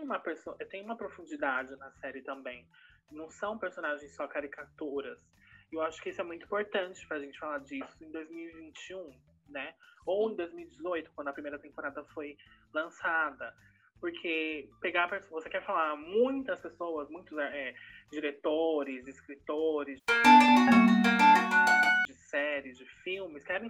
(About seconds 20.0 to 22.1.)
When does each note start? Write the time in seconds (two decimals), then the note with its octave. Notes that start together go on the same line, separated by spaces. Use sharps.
20.08 A#3
20.24 B3 D4
20.40 D4
20.48 B3
20.56 F#4
20.67 A#3
20.72 G3 F#4
20.88 F#4
21.04 A#3
21.19 D4
21.35 F#4
21.51 D4
21.67 F#5
21.83 F#5